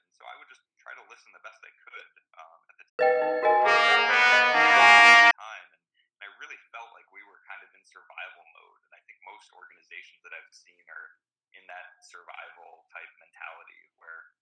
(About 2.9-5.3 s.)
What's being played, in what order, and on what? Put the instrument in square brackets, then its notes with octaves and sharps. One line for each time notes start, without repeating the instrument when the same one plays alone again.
[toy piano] B4 D#5 G5
D#4
F#4 A#4 D#5 G#5
[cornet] A#3 [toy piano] G#4
[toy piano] C#5 F#5
[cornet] B3 [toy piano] C5
[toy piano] D#5 F#5 B5
[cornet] A#3 [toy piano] D#4
[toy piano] G4 C5 E5 G#5
D#4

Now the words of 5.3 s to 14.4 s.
time, and, and I really felt like we were kind of in survival mode. And I think most organizations that I've seen are in that survival type mentality, where